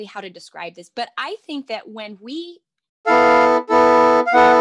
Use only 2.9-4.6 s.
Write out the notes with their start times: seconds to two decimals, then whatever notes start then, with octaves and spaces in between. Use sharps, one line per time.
3.06 B3 E4 A4 F5
3.69 B3 E4 A4
4.26 F5
4.33 B3 E4 A4 F#5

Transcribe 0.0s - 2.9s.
how to describe this but i think that when we